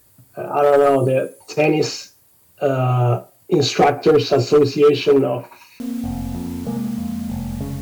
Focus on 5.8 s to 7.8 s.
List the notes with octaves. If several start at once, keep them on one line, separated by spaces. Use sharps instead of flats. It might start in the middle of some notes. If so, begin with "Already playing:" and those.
Already playing: A#3 C4
F1
F2
C3 G#3 A#3
F2
F1
C#3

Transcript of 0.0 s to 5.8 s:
uh, I don't know, the tennis uh, instructors association of